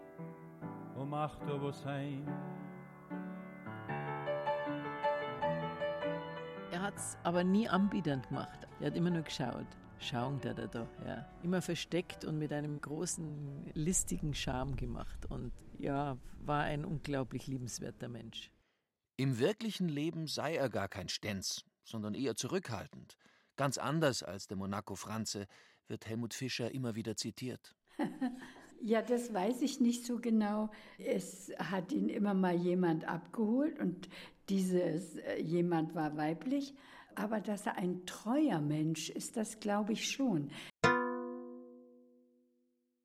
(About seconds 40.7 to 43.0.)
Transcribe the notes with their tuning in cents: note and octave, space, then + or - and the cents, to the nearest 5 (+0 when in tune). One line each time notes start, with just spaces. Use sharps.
B3 +0 F4 +0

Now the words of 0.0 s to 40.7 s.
um acht Uhr wo sein. Er hat es aber nie anbiedernd gemacht. Er hat immer nur geschaut. Schauen der da, da, ja. Immer versteckt und mit einem großen, listigen Charme gemacht. Und ja, war ein unglaublich liebenswerter Mensch. Im wirklichen Leben sei er gar kein Stenz, sondern eher zurückhaltend. Ganz anders als der Monaco Franze wird Helmut Fischer immer wieder zitiert. Ja, das weiß ich nicht so genau. Es hat ihn immer mal jemand abgeholt und dieses äh, jemand war weiblich. Aber dass er ein treuer Mensch ist, das glaube ich schon.